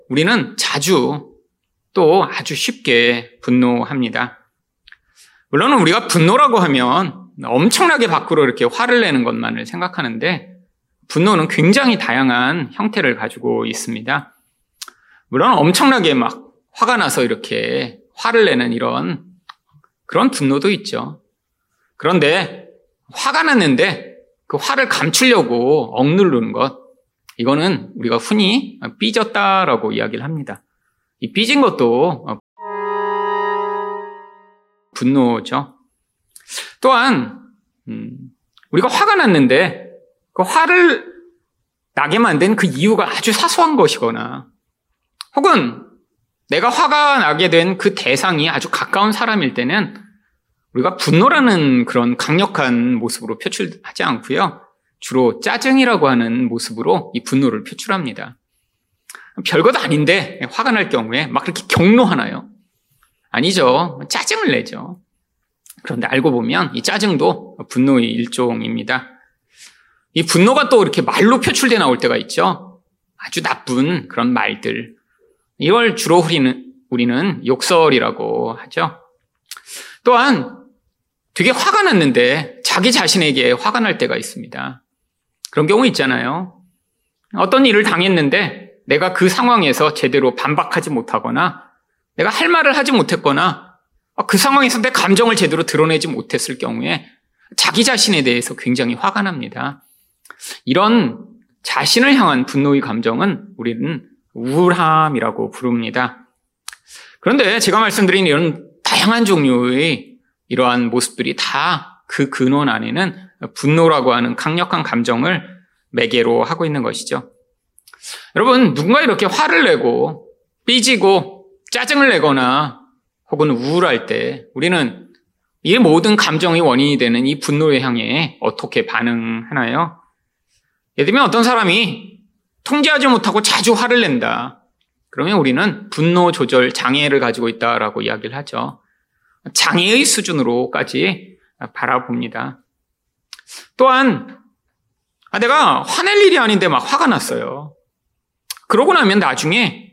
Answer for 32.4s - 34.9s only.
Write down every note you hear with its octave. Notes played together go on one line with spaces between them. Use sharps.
G3 G#4 D#5 A#5 B5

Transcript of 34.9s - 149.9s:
분노죠. 또한 음, 우리가 화가 났는데 그 화를 나게 만든 그 이유가 아주 사소한 것이거나 혹은 내가 화가 나게 된그 대상이 아주 가까운 사람일 때는 우리가 분노라는 그런 강력한 모습으로 표출하지 않고요. 주로 짜증이라고 하는 모습으로 이 분노를 표출합니다. 별것 아닌데 화가 날 경우에 막 그렇게 경로하나요? 아니죠. 짜증을 내죠. 그런데 알고 보면 이 짜증도 분노의 일종입니다. 이 분노가 또 이렇게 말로 표출돼 나올 때가 있죠. 아주 나쁜 그런 말들. 이걸 주로 우리는, 우리는 욕설이라고 하죠. 또한 되게 화가 났는데 자기 자신에게 화가 날 때가 있습니다. 그런 경우 있잖아요. 어떤 일을 당했는데 내가 그 상황에서 제대로 반박하지 못하거나 내가 할 말을 하지 못했거나 그 상황에서 내 감정을 제대로 드러내지 못했을 경우에 자기 자신에 대해서 굉장히 화가 납니다. 이런 자신을 향한 분노의 감정은 우리는 우울함이라고 부릅니다. 그런데 제가 말씀드린 이런 다양한 종류의 이러한 모습들이 다그 근원 안에는 분노라고 하는 강력한 감정을 매개로 하고 있는 것이죠. 여러분, 누군가 이렇게 화를 내고 삐지고 짜증을 내거나 혹은 우울할 때 우리는 이 모든 감정의 원인이 되는 이 분노에 향해 어떻게 반응하나요? 예를 들면 어떤 사람이 통제하지 못하고 자주 화를 낸다. 그러면 우리는 분노 조절 장애를 가지고 있다라고 이야기를 하죠. 장애의 수준으로까지 바라봅니다. 또한 아, 내가 화낼 일이 아닌데 막 화가 났어요. 그러고 나면 나중에